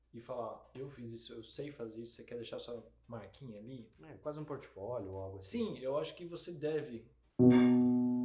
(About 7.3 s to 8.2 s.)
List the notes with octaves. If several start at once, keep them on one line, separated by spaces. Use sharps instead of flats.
B2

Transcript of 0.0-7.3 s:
e falar, eu fiz isso, eu sei fazer isso, você quer deixar sua marquinha ali? É quase um portfólio ou algo assim. Sim, eu acho que você deve